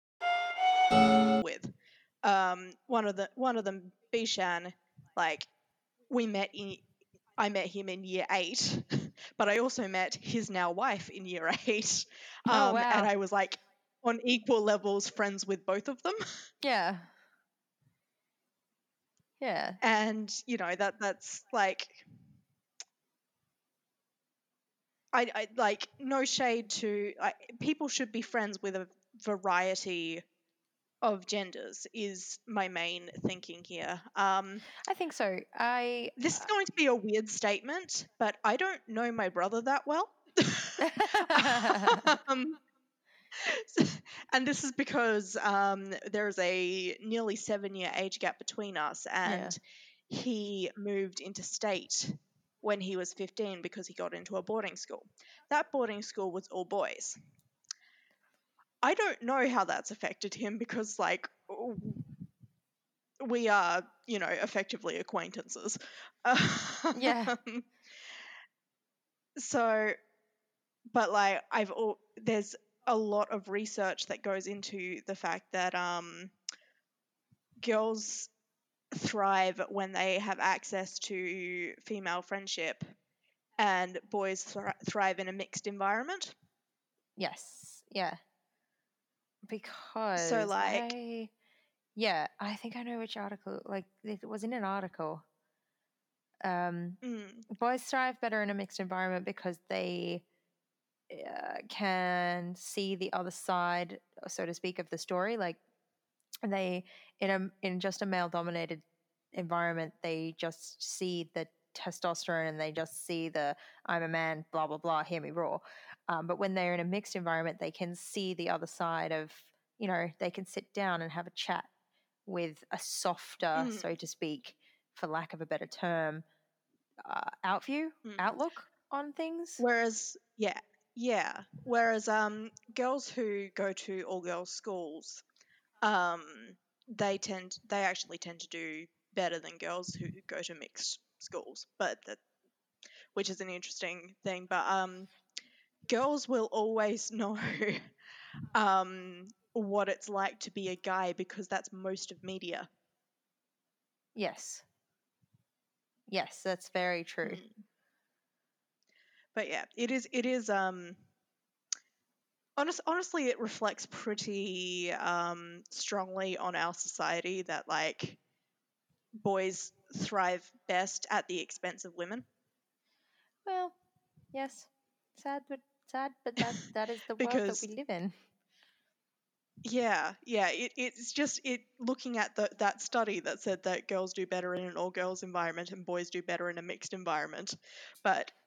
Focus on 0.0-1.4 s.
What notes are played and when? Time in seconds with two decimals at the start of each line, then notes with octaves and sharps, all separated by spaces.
0.22 F5
0.58 F#5
0.91 A2 C#3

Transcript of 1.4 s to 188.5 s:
with. Um, one of the one of them, Bishan, like we met in I met him in year eight, but I also met his now wife in year eight. Um, Oh, wow. And I was like on equal levels friends with both of them. Yeah. Yeah. and you know that that's like I, I like no shade to I, people should be friends with a variety of genders is my main thinking here um, I think so. I this is going to be a weird statement but i don't know my brother that well um, and this is because um, there's a nearly seven year age gap between us, and he moved interstate when he was 15 because he got into a boarding school. That boarding school was all boys. I don't know how that's affected him because, like, we are, you know, effectively acquaintances. Yeah. So, but like, I've all there's a lot of research that goes into the fact that um, girls thrive when they have access to female friendship, and boys thr- thrive in a mixed environment. yes. Yeah. Because so like- I- yeah, I think I know which article. Like it was in an article. Um, Mm, boys thrive better in a mixed environment because they uh, can see the other side, so to speak, of the story. Like they in a in just a male dominated environment, they just see the testosterone and they just see the I'm a man, blah blah blah, hear me roar. Um, but when they're in a mixed environment, they can see the other side of you know they can sit down and have a chat with a softer, Mm. so to speak, for lack of a better term, uh, outview Mm. outlook on things. Whereas, yeah, yeah. Whereas, um, girls who go to all girls schools, um, they tend they actually tend to do better than girls who go to mixed schools. But that, which is an interesting thing. But um, girls will always know, um, what it's like to be a guy because that's most of media. Yes. Yes, that's very true. Mm. But yeah, it is. It is. Um, honest, honestly, it reflects pretty um, strongly on our society that like boys thrive best at the expense of women. Well, yes. Sad but sad, but that that is the world that we live in. Yeah, yeah. It, it's just it looking at the, that study that said that girls do better in an all girls environment and boys do better in a mixed environment, but